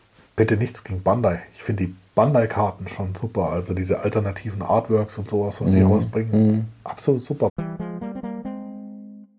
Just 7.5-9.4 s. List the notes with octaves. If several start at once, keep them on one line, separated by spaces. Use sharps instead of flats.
E3 G3
F3 G#3
G3 A#3
C4
G3 A#3
G#3 C4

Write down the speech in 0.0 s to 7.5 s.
bitte nichts gegen Bandai. Ich finde die Bandai-Karten schon super. Also diese alternativen Artworks und sowas, was sie rausbringen, absolut super.